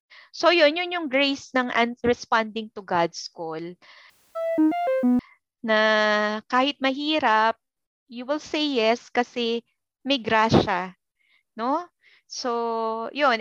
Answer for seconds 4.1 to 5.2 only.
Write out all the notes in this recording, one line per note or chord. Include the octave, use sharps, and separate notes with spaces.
E5
D#4
F5
C5
B3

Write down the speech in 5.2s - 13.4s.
na kahit mahirap, you will say yes kasi may grasya, no? So, yun.